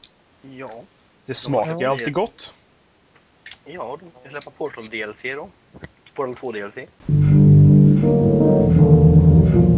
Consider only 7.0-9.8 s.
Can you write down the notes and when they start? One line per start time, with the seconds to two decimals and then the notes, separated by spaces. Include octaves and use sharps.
7.09 G1
7.27 G2 D3 G3
7.47 G1
7.65 G2 D3 G3
7.83 A2
8.02 F#3 A#3 D#4
8.21 A2
8.39 F#3 A#3 D#4
8.58 E1
8.76 D#2 D3
8.96 E1
9.14 D#2 D3
9.32 B1
9.51 A#2 F3